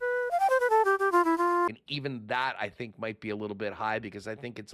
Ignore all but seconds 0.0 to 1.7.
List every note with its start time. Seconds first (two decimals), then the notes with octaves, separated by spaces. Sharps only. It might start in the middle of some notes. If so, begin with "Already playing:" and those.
Already playing: B4
0.31 F5
0.40 G5
0.50 C5
0.60 B4
0.70 A4
0.85 G4
0.99 G4
1.12 F4
1.25 E4
1.38 F4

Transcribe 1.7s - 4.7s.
And even that, I think, might be a little bit high because I think it's